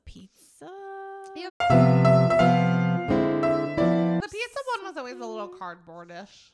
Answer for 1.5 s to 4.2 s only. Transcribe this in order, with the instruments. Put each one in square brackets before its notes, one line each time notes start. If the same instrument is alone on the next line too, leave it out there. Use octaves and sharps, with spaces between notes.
[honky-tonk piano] F5
[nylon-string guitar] C3 F3 B3 [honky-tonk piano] E5
[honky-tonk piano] E5
E5
[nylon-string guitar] C3 F3 B3 [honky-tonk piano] F5
[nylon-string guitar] D3 G#3 C4 E4
[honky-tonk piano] E5
[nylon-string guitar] F3 B3 E4 [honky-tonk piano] D5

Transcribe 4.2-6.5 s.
the pizza one was always a little cardboardish.